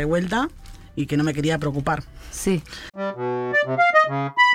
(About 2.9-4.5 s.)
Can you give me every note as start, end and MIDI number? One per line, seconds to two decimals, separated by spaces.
2.96 3.10 55
3.15 3.51 47
3.53 3.62 74
3.65 3.75 48
3.78 3.90 77
3.94 4.03 75
4.08 4.27 49
4.38 4.52 83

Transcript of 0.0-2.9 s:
de vuelta y que no me quería preocupar. Sí.